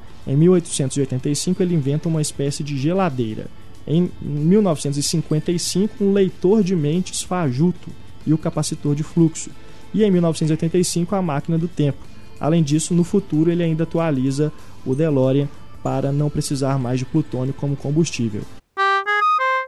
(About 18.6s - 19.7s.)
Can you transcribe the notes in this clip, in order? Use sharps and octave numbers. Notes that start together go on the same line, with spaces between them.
G4
G#4
D#6
C5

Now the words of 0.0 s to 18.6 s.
Em 1885 ele inventa uma espécie de geladeira. Em 1955 um leitor de mentes fajuto e o capacitor de fluxo. E em 1985 a máquina do tempo. Além disso, no futuro ele ainda atualiza o DeLorean para não precisar mais de plutônio como combustível.